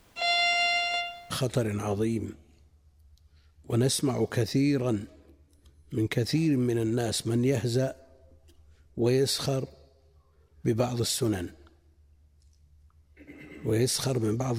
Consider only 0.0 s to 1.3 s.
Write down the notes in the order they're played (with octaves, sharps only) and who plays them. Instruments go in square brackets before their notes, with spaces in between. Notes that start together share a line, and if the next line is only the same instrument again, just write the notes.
[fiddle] F5